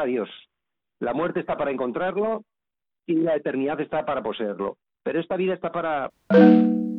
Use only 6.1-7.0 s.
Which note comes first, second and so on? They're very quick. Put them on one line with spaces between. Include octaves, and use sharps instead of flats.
G3 B4 D#4 A#3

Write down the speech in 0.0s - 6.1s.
a Dios. La muerte está para encontrarlo y la eternidad está para poseerlo. Pero esta vida está para,